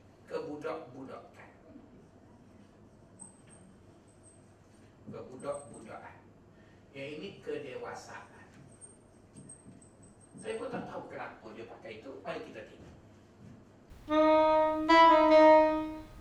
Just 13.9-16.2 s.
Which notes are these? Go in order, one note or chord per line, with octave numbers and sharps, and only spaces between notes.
D#4
E4
D#4
D#4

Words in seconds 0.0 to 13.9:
Kebudak-budakan. Kebudak-budakan. Yang ini kedewasaan. Saya pun tak tahu kenapa dia pakai itu. Mari kita tengok.